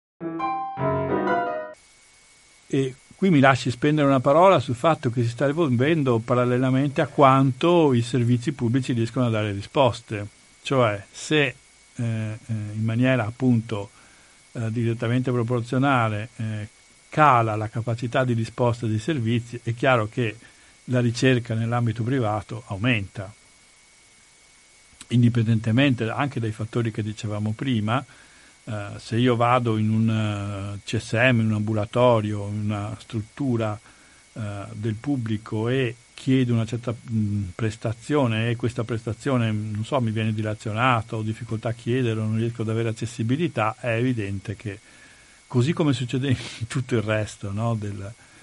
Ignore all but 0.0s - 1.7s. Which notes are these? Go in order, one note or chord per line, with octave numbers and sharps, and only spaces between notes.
E3
G5 C6
F#2 C#3
G3 B3 D#4 F4 F#4
B4 F5 B5 F6 F#6
D#5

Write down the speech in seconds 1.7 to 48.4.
E qui mi lasci spendere una parola sul fatto che si sta evolvendo parallelamente a quanto i servizi pubblici riescono a dare risposte, cioè se eh, eh in maniera appunto eh, direttamente proporzionale eh, cala la capacità di risposta dei servizi, è chiaro che la ricerca nell'ambito privato aumenta, indipendentemente anche dai fattori che dicevamo prima. Eh, se io vado in un eh, CSM, in un ambulatorio, in una struttura uh, del pubblico e chiedo una certa mh, prestazione e questa prestazione, non so, mi viene dilazionata, ho difficoltà a chiedere, non riesco ad avere accessibilità, è evidente che così come succede in tutto il resto no, del,